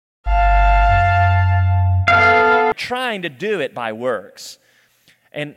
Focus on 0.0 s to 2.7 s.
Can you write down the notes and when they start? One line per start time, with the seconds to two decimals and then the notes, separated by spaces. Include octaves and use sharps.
0.26 G1 F5 A5
0.89 F#2
2.08 B3 A4 F5